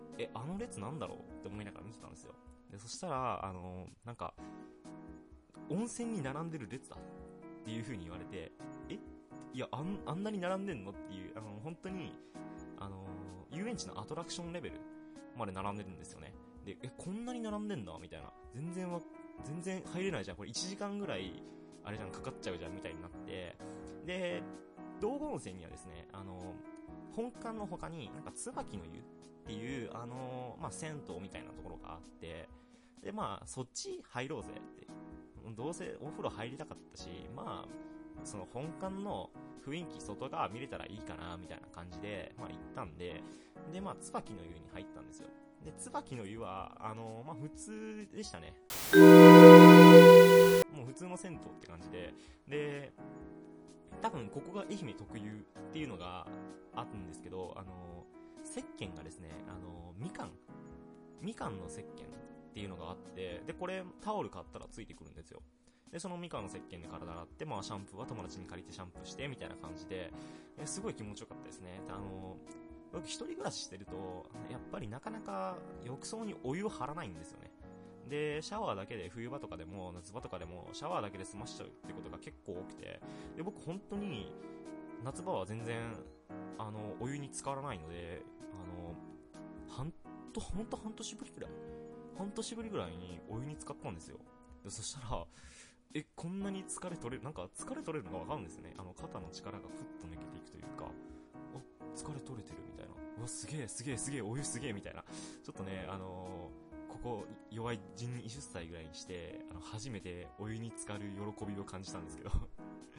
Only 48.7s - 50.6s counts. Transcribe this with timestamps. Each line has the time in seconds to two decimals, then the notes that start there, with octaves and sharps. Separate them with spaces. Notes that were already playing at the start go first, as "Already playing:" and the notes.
48.93 F3 D#4 G4 B4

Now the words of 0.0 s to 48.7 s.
え、あの列なんだろうって思いながら見てたんですよ。で、そしたら、あのー、なんか、温泉に並んでる列だっていう風に言われて、え？いや、あん、あんなに並んでんのっていう、あの、本当に、あの、遊園地のアトラクションレベルまで並んでるんですよね。で、え、こんなに並んでんだ？みたいな。全然わ、全然入れないじゃん。これ1時間ぐらい、あれじゃん、かかっちゃうじゃん、みたいになって。で、道後温泉にはですね、あの、本館の他に、なんか、椿の湯っていう、あの、まあ、銭湯みたいなところがあって、で、まあ、そっち入ろうぜって。どうせお風呂入りたかったし、まあ、その本館の雰囲気外側見れたらいいかな、みたいな感じで、まあ行ったんで、で、まあ、椿の湯に入ったんですよ。で、椿の湯は、あのまあ普通でしたね。